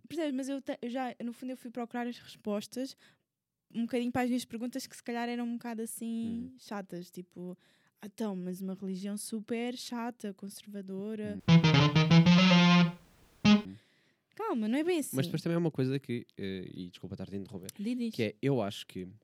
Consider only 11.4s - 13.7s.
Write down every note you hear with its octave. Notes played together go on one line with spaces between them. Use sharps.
E3
D#3
C#3
D3
D#3
E3
F3
F#3
F3
G#3